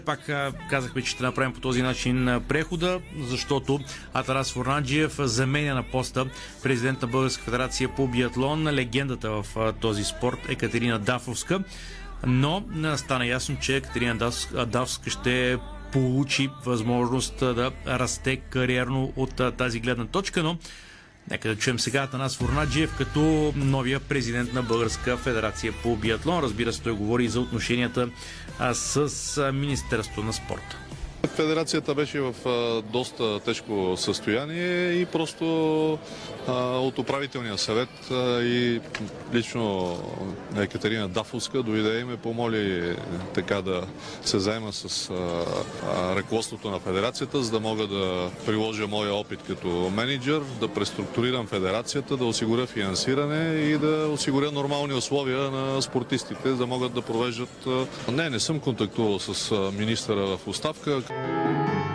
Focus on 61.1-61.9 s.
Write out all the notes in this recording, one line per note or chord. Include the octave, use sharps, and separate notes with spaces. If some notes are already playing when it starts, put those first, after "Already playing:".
Already playing: C3 A4
E3 G#4
D3 G#4
G2 A4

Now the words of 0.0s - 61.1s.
пак казахме, че ще направим по този начин прехода, защото Атарас Форнаджиев заменя на поста президент на Българска федерация по биатлон, легендата в този спорт Екатерина Дафовска. Но стана ясно, че Екатерина Дафовска ще получи възможност да расте кариерно от тази гледна точка, но Нека да чуем сега Атанас Фурнаджиев като новия президент на Българска федерация по биатлон. Разбира се, той говори и за отношенията с Министерство на спорта. Федерацията беше в а, доста тежко състояние и просто а, от управителния съвет а, и лично Екатерина Дафовска дойде и ме помоли така да се заема с ръководството на федерацията, за да мога да приложа моя опит като менеджер, да преструктурирам федерацията, да осигуря финансиране и да осигуря нормални условия на спортистите, да могат да провеждат. Не, не съм контактувал с министъра в оставка,